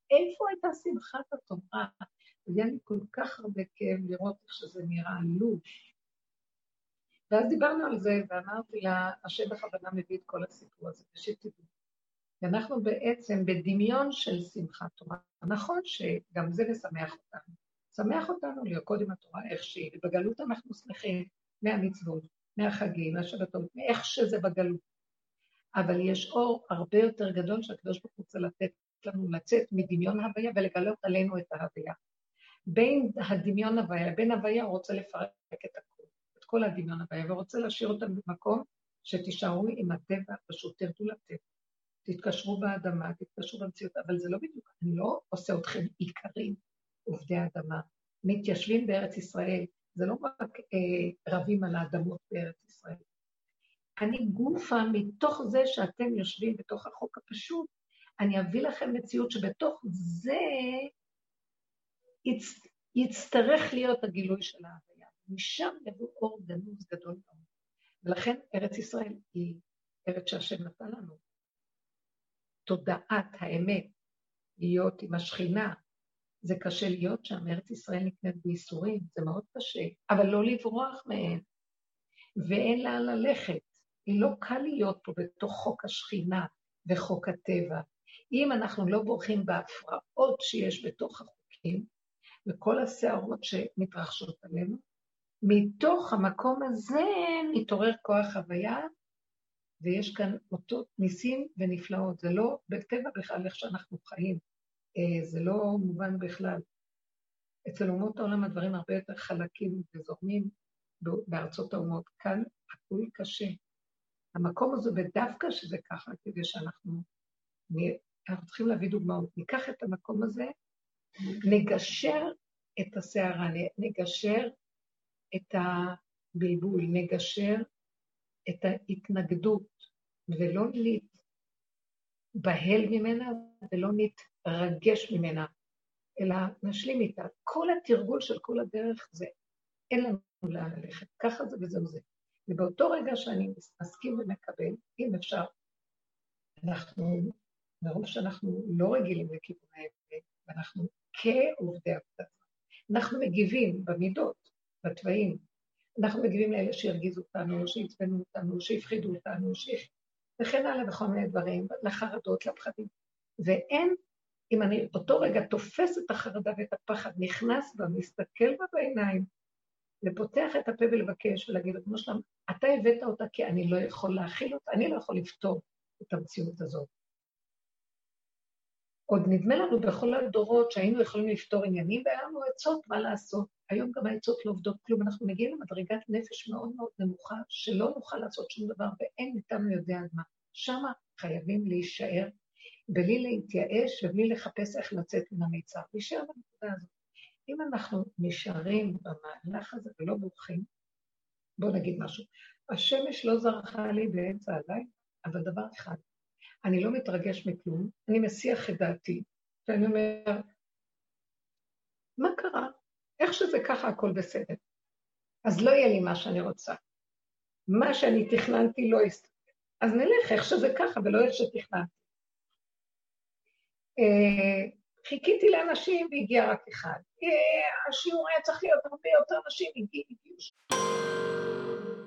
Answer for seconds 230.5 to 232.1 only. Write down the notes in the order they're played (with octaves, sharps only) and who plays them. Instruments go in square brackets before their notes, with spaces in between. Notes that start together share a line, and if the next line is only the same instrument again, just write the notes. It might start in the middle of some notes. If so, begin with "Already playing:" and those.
[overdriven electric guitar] F#3 G#3 [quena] A#4 [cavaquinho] C5